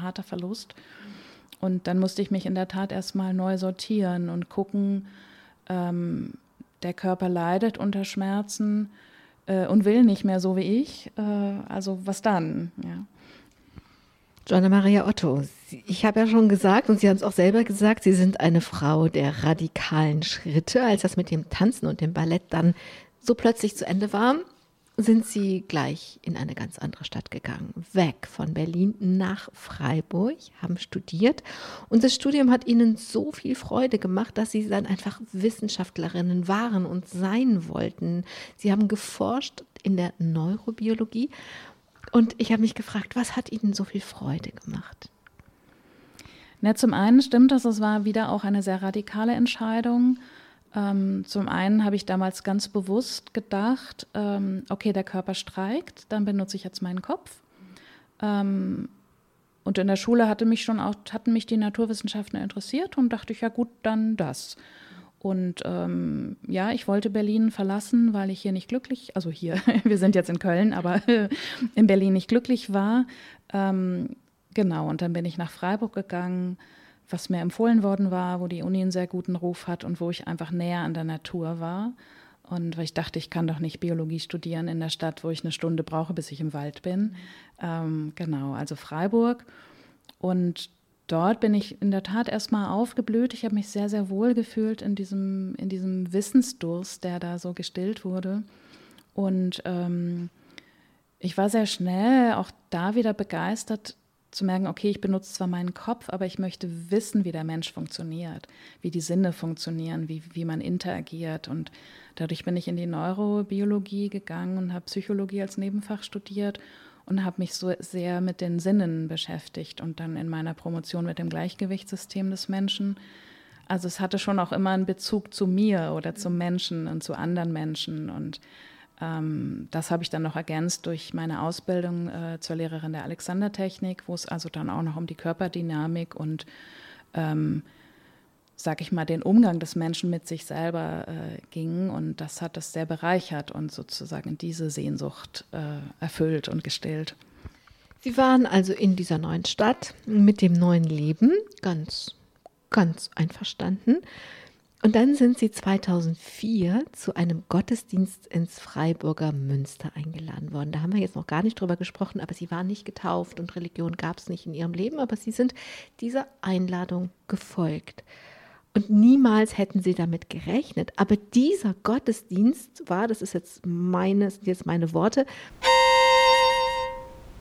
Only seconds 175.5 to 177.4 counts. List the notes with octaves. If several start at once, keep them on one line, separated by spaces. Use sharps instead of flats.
C5 A#5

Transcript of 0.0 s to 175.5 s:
harter Verlust. Und dann musste ich mich in der Tat erstmal neu sortieren und gucken, ähm, der Körper leidet unter Schmerzen äh, und will nicht mehr so wie ich. Äh, also was dann? Ja. Joanna Maria Otto, ich habe ja schon gesagt und Sie haben es auch selber gesagt, Sie sind eine Frau der radikalen Schritte. Als das mit dem Tanzen und dem Ballett dann so plötzlich zu Ende war, sind sie gleich in eine ganz andere Stadt gegangen, weg von Berlin nach Freiburg, haben studiert und das Studium hat ihnen so viel Freude gemacht, dass sie dann einfach Wissenschaftlerinnen waren und sein wollten. Sie haben geforscht in der Neurobiologie und ich habe mich gefragt, was hat ihnen so viel Freude gemacht? Na, zum einen stimmt das, es war wieder auch eine sehr radikale Entscheidung. Ähm, zum einen habe ich damals ganz bewusst gedacht, ähm, okay, der Körper streikt, dann benutze ich jetzt meinen Kopf. Ähm, und in der Schule hatte mich schon auch, hatten mich die Naturwissenschaften interessiert und dachte ich, ja gut, dann das. Und ähm, ja, ich wollte Berlin verlassen, weil ich hier nicht glücklich, also hier, wir sind jetzt in Köln, aber in Berlin nicht glücklich war. Ähm, genau, und dann bin ich nach Freiburg gegangen was mir empfohlen worden war, wo die Uni einen sehr guten Ruf hat und wo ich einfach näher an der Natur war. Und weil ich dachte, ich kann doch nicht Biologie studieren in der Stadt, wo ich eine Stunde brauche, bis ich im Wald bin. Mhm. Ähm, genau, also Freiburg. Und dort bin ich in der Tat erstmal aufgeblüht. Ich habe mich sehr, sehr wohl gefühlt in diesem, in diesem Wissensdurst, der da so gestillt wurde. Und ähm, ich war sehr schnell auch da wieder begeistert, zu merken, okay, ich benutze zwar meinen Kopf, aber ich möchte wissen, wie der Mensch funktioniert, wie die Sinne funktionieren, wie, wie man interagiert. Und dadurch bin ich in die Neurobiologie gegangen und habe Psychologie als Nebenfach studiert und habe mich so sehr mit den Sinnen beschäftigt und dann in meiner Promotion mit dem Gleichgewichtssystem des Menschen. Also es hatte schon auch immer einen Bezug zu mir oder zum Menschen und zu anderen Menschen. Und das habe ich dann noch ergänzt durch meine Ausbildung äh, zur Lehrerin der Alexandertechnik, wo es also dann auch noch um die Körperdynamik und ähm, sag ich mal, den Umgang des Menschen mit sich selber äh, ging. Und das hat es sehr bereichert und sozusagen diese Sehnsucht äh, erfüllt und gestillt. Sie waren also in dieser neuen Stadt mit dem neuen Leben ganz, ganz einverstanden. Und dann sind Sie 2004 zu einem Gottesdienst ins Freiburger Münster eingeladen worden. Da haben wir jetzt noch gar nicht drüber gesprochen, aber Sie waren nicht getauft und Religion gab es nicht in Ihrem Leben, aber Sie sind dieser Einladung gefolgt. Und niemals hätten sie damit gerechnet. Aber dieser Gottesdienst war, das ist jetzt meine, jetzt meine Worte,